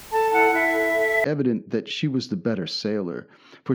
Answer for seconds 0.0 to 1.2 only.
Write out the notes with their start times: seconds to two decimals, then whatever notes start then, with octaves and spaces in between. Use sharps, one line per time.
0.12 A4 A5
0.32 E4 F#5
0.52 E4 E5
0.73 A4
0.93 A4